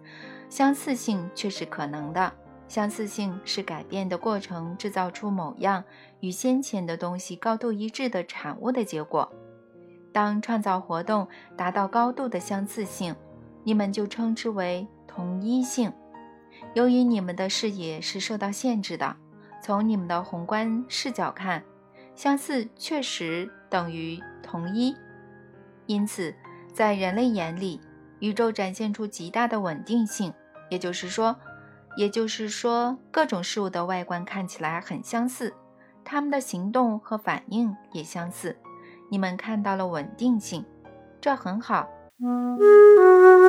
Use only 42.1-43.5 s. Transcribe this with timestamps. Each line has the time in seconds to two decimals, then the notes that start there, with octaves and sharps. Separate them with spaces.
42.20 B3
42.58 G#4
42.97 F#4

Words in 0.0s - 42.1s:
相似性却是可能的。相似性是改变的过程制造出某样与先前的东西高度一致的产物的结果。当创造活动达到高度的相似性，你们就称之为同一性。由于你们的视野是受到限制的，从你们的宏观视角看，相似确实等于同一。因此，在人类眼里，宇宙展现出极大的稳定性。也就是说，也就是说，各种事物的外观看起来很相似，它们的行动和反应也相似。你们看到了稳定性，这很好，